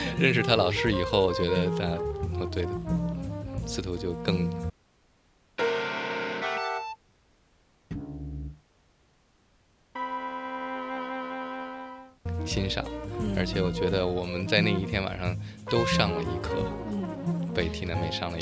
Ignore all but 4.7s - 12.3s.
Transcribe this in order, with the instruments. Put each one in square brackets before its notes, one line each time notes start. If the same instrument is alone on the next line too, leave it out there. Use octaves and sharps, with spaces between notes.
[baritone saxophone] C3 [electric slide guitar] F#3 A3 D4 [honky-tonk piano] A#4
[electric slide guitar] A3 [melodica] G4 E5 F#5
[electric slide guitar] A5
[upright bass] C#2 D3
[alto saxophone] C4 [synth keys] B5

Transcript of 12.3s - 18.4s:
欣赏，而且我觉得我们在那一天晚上都上了一课，被缇娜美上了一课。